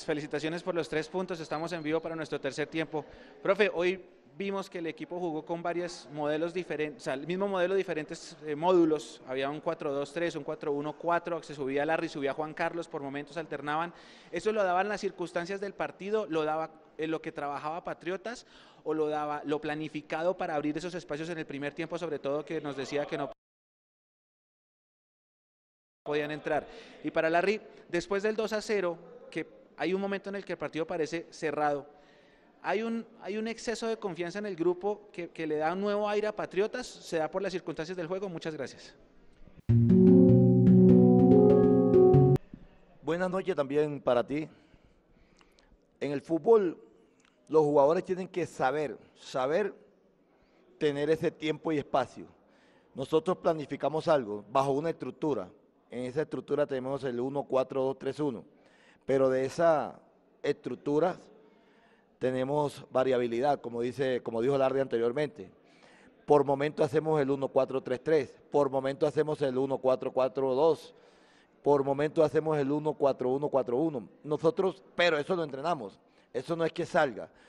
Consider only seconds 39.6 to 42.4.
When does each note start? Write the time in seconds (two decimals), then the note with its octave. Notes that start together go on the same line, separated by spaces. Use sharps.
39.69 A#2
39.90 F#3
40.07 C4
40.29 B2
40.67 F#3
40.89 B3
41.19 C4
41.31 G#4
41.50 C#5
41.63 C4
41.94 F#4
42.14 C#3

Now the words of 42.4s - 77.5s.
Buenas noches también para ti. En el fútbol, los jugadores tienen que saber, saber tener ese tiempo y espacio. Nosotros planificamos algo bajo una estructura. En esa estructura tenemos el 1, 4, 2, 3, 1 pero de esa estructura tenemos variabilidad, como, dice, como dijo Larry anteriormente. Por momento hacemos el 1-4-3-3, por momento hacemos el 1-4-4-2, por momento hacemos el 1-4-1-4-1. Nosotros, pero eso lo entrenamos, eso no es que salga.